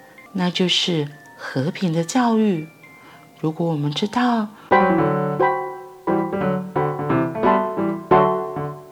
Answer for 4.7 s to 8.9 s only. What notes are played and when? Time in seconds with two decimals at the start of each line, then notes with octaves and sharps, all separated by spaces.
4.71 G3 F#4 C5 G5 B5
4.80 F#3
4.90 E3
4.98 D3 F#3
5.40 F#4 C5 G5 B5
6.07 E3 G3 F#4 C5 G5 B5
6.33 G3
6.41 D3 F#3
6.76 D3 F#4 C5 G5 B5
6.99 D3
7.09 C3 E3
7.35 A3
7.43 G3 B3 F#4 A4 E5 A5 C6
7.77 E3 G3
8.11 D3 F#3 F#4 A4 E5 A5 C6
8.56 D3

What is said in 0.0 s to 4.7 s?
那就是和平的教育。如果我们知道